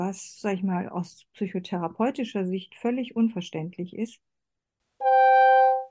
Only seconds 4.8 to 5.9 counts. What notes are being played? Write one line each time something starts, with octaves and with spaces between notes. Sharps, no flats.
C5 G5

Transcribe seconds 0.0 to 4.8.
Was, sag ich mal, aus psychotherapeutischer Sicht völlig unverständlich ist,